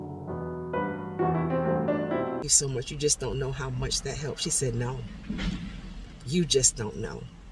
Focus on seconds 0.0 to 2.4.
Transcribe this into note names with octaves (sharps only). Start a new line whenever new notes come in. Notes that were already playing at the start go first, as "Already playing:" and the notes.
Already playing: F#1 F#2 D3
E2 B2 F#3 B3
A1 G2 F#3 B4
E1 E2 C3 E3 F#4
E4
C4
A1 G2 F#3 A3 C4
D4
C2 B2 G3 C4 E4